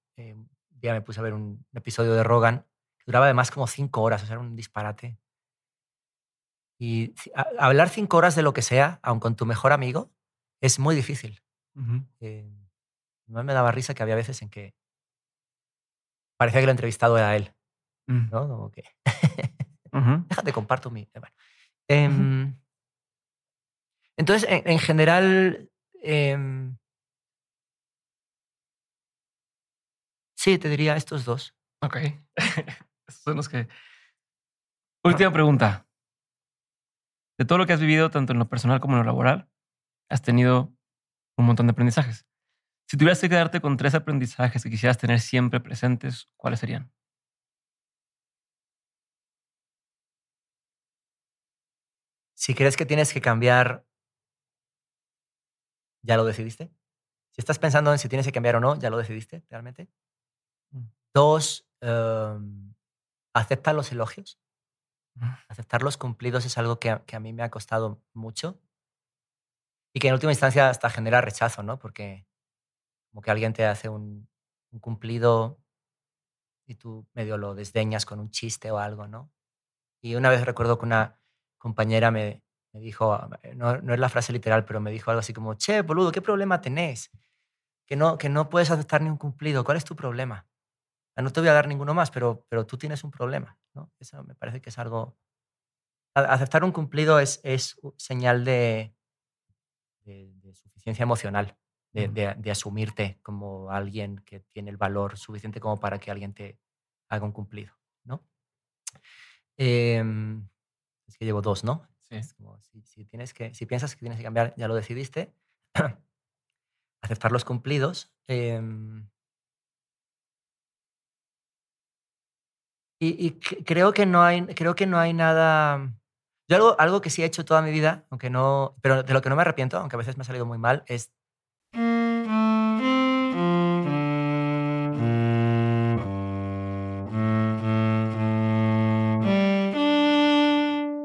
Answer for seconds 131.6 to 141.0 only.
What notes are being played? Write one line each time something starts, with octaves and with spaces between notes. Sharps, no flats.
A#3
A3
C4
F3
D3
A#2
G2
A2
A2
A2
G3
D4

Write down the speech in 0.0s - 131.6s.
eh, un día me puse a ver un episodio de Rogan que duraba además como cinco horas, o sea, era un disparate. Y a- hablar cinco horas de lo que sea, aun con tu mejor amigo, es muy difícil. Ujú. Eh, además me daba risa que había veces en que parecía que el entrevistado era él, Mm. ¿no? Como que, déjate, comparto mi... eh. Em, entonces, en, en general, em, sí, te diría estos dos. Ok. Esos son los que. Última pregunta. De todo lo que has vivido, tanto en lo personal como en lo laboral, has tenido un montón de aprendizajes. Si tuvieras que quedarte con tres aprendizajes que quisieras tener siempre presentes, ¿cuáles serían? Si crees que tienes que cambiar, ¿ya lo decidiste? Si estás pensando en si tienes que cambiar o no, ¿ya lo decidiste realmente? Mm. Dos, em, acepta los elogios. Mm. Aceptar los cumplidos es algo que a, que a mí me ha costado mucho y que en última instancia hasta genera rechazo, ¿no? Porque como que alguien te hace un, un cumplido y tú medio lo desdeñas con un chiste o algo, ¿no? Y una vez recuerdo que una compañera me, me dijo, no, no es la frase literal, pero me dijo algo así como, che, boludo, ¿qué problema tenés? Que no, que no puedes aceptar ni un cumplido, ¿cuál es tu problema? No te voy a dar ninguno más, pero, pero tú tienes un problema, ¿no? Eso me parece que es algo... Aceptar un cumplido es, es señal de, de, de suficiencia emocional, de- de asumirte como alguien que tiene el valor suficiente como para que alguien te haga un cumplido, ¿no? Em, es que llevo dos, ¿no? Sí. Es como, si, si tienes que, si piensas que tienes que cambiar, ya lo decidiste. Aceptar los cumplidos. em, y y creo, que no hay, creo que no hay nada... Yo algo, algo que sí he hecho toda mi vida, aunque no, pero de lo que no me arrepiento, aunque a veces me ha salido muy mal, es,